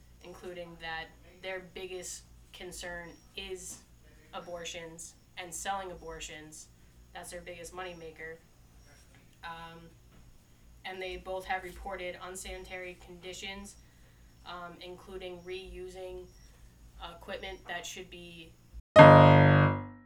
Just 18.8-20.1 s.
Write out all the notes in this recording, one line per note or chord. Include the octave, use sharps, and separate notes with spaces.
G1 D#5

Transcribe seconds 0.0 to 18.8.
including that their biggest concern is abortions and selling abortions. That's their biggest moneymaker. Um, and they both have reported unsanitary conditions, um, including reusing equipment that should be